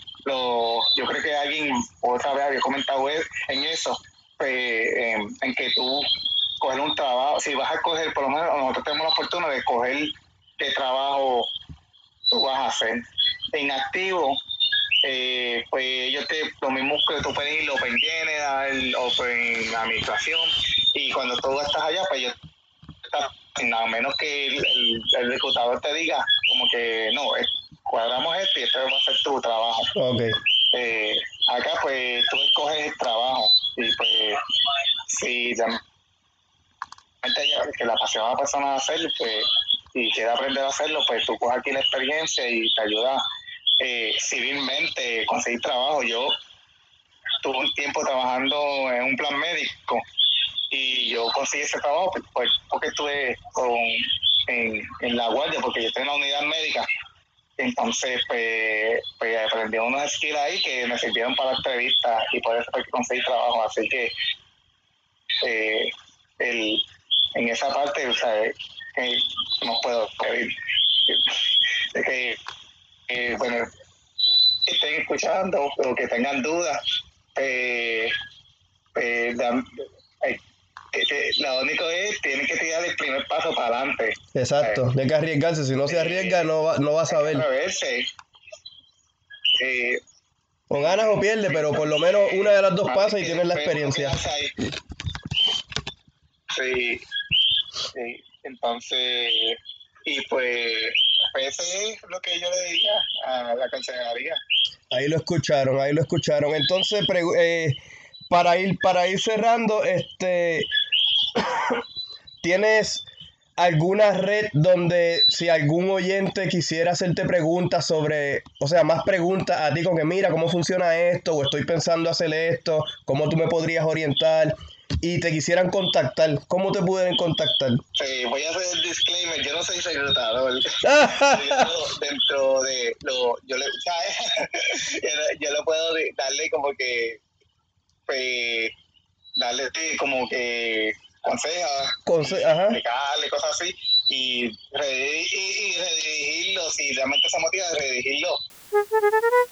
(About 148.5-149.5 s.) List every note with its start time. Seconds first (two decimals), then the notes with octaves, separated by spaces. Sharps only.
148.73 G#4
148.91 A4
149.01 G#4
149.12 A4
149.22 A#4
149.31 B4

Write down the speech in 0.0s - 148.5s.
lo, yo creo que alguien otra vez había comentado en eso, pues, en, en que tú coger un trabajo, si vas a coger, por lo menos nosotros tenemos la fortuna de coger qué trabajo tú vas a hacer. En activo, eh, pues ellos te, lo mismo que tú puedes ir Open General, Open Administración, y cuando tú estás allá, pues ellos nada menos que el, el, el reclutador te diga como que no, cuadramos esto y esto va a ser tu trabajo. Ok. Eh, acá pues tú escoges el trabajo y pues si realmente ya- que la apasiona a la persona a hacer pues, y quiere aprender a hacerlo, pues tú coges aquí la experiencia y te ayuda eh, civilmente conseguir trabajo. Yo tuve un tiempo trabajando en un plan médico y yo conseguí ese trabajo pues, pues, porque estuve con, en, la guardia, porque yo estoy en la unidad médica. Entonces, pues, pues aprendí unos skills ahí que me sirvieron para la entrevista y por eso conseguí trabajo. Así que eh, el, en esa parte, o sea, eh, eh, no puedo pedir que, eh, bueno, que estén escuchando o que tengan dudas, eh, eh, dan- eh, lo único es, tienen que tirar el primer paso para adelante. Exacto. Hay que arriesgarse. Si no se arriesga, no va, no va a saber. Eh, O ganas o pierdes, pero por lo menos una de las dos pasa y tienes la experiencia. Sí, sí, entonces, y pues, pues es lo que yo le diría a la consejería. Ahí lo escucharon, ahí lo escucharon. Entonces, eh, para ir para ir cerrando, este ¿tienes alguna red donde si algún oyente quisiera hacerte preguntas sobre, o sea, más preguntas a ti con que mira cómo funciona esto o estoy pensando hacer esto, cómo tú me podrías orientar y te quisieran contactar, ¿cómo te pueden contactar? Sí, voy a hacer el disclaimer, yo no soy reclutador. yo dentro de lo, yo le, ¿sabes? yo, le- puedo darle como que, pues, darle como que consejos, Conse- explicarle cosas así y, redi- y, y redirigirlo, si realmente se motiva, redirigirlo